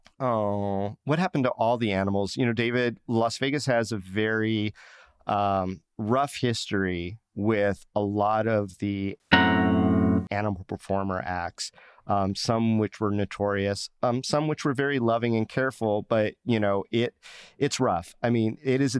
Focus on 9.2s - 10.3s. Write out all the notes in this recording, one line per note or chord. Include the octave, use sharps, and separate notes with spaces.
F#2 A2 C4 F#5 A#5